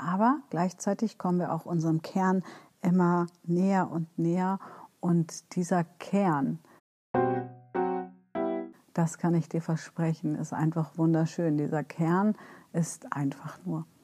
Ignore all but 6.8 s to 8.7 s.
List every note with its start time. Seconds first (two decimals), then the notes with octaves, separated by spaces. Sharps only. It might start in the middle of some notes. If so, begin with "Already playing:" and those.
7.14 B2 G3 C4 F#4 C5
7.75 F#3 C4 F#4
8.35 G3 B3 E4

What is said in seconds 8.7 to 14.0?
das kann ich dir versprechen, ist einfach wunderschön. Dieser Kern ist einfach nur.